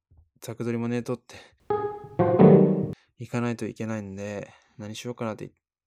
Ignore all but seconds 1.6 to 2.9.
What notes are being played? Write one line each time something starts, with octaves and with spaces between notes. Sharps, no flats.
G#4
F3 F#4 C5
D#3 F#3 G3 A3 B3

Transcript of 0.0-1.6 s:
作取りもね、取って